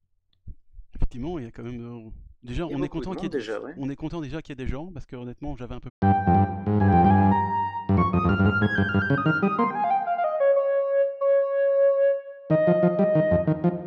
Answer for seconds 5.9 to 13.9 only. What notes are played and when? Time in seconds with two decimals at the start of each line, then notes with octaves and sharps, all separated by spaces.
6.02 G2 G5
6.27 F2
6.35 G2
6.66 G#2
6.80 G2 G#5
6.88 F2 G5
7.05 G2 G5
7.11 G#5
7.31 A#5
7.89 G2
7.97 F2 C#6
8.13 F2 D#6
8.24 F2
8.29 G2 F6
8.39 G2
8.45 G#2 F6
8.61 G#2 G#6
8.75 G2 G6
8.89 F6
8.94 G2
9.02 G6
9.10 C#3
9.18 D#6
9.26 D#3 F6
9.42 G3 D#6
9.58 A#3 C6
9.70 G5
9.75 G#5
9.84 F5
9.90 G5
10.07 F5
10.18 F5
10.24 D#5
10.40 C#5
10.56 C#5
11.21 C#5
12.50 D#3 D#5
12.67 F3
12.83 F3
12.99 G3
13.15 D#3
13.31 F2
13.47 D#3
13.64 F3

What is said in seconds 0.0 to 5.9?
Effectivement, il y a quand même. euh, Déjà, on est content monde qu'il y ait déjà, ouais. on est content déjà qu'il y ait des gens parce que honnêtement, j'avais un peu